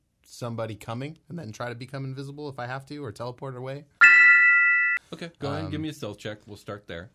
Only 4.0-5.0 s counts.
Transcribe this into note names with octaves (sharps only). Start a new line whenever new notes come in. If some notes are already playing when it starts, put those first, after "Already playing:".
F6 A6 B6 E7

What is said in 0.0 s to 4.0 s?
somebody coming, and then try to become invisible if I have to, or teleport away.